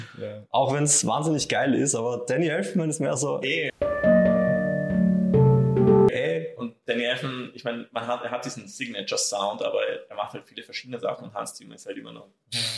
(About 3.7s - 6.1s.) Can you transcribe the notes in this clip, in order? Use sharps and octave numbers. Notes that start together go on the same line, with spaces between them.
D5
F#3 A#3 D#5
D5
D3
F#3 A3
C3 A4
G3 A#3 G4
A4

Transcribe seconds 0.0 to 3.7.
Stimmt, ja. Auch wenn es wahnsinnig geil ist, aber Danny Elfman ist mehr so, Eh.